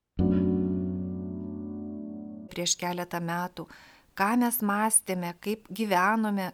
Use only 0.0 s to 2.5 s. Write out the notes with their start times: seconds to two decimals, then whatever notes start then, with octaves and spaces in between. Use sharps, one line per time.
0.19 F#2 A2 F#3 B3 D4 F#4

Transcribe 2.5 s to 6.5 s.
prieš keletą metų, ką mes mąstėme, kaip gyvenome,